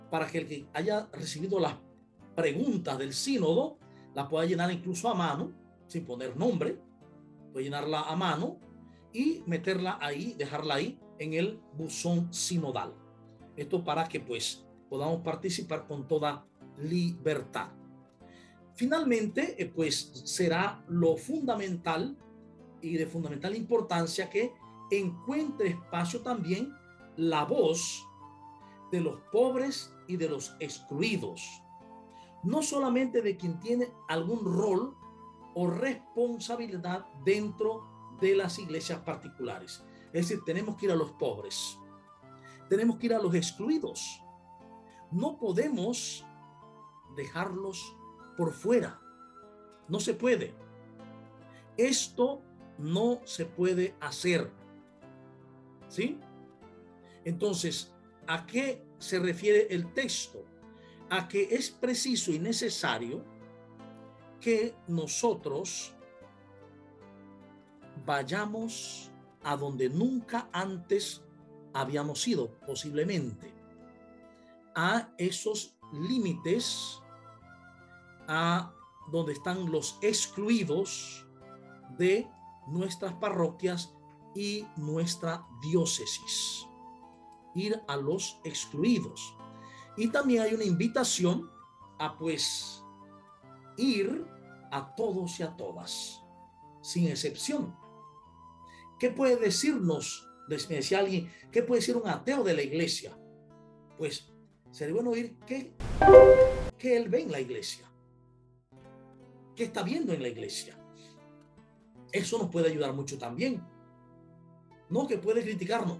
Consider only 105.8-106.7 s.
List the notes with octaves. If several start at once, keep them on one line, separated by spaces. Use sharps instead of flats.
G5
G4
C5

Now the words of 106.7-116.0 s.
qué él ve en la iglesia, qué está viendo en la iglesia. Eso nos puede ayudar mucho también. No que puede criticarnos,